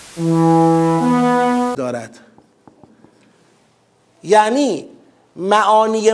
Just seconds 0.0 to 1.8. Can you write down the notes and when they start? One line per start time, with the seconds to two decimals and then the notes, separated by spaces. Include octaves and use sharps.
0.19 E3
1.01 B3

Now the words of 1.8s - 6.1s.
دارد. یعنی معانی